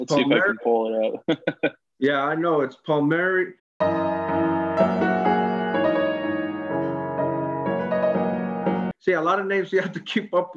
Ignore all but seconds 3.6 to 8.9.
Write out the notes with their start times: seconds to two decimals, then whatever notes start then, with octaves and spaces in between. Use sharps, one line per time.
3.80 F#2 E3 D#5
4.28 F#2 E3
4.77 A#2 F#3 E5
5.01 F#4
5.25 A#2 F#3 G#4
5.73 G#2 E3 C#5
5.84 D#5
5.95 C#5
6.22 G#2 E3
6.70 F#2 C#3 E3
7.18 F#2 C#3 E3 D#5
7.66 A#2 F#3 C#5
7.79 B4
7.91 D#5
8.03 D#5
8.15 A#2 F#3
8.63 A#2 F#3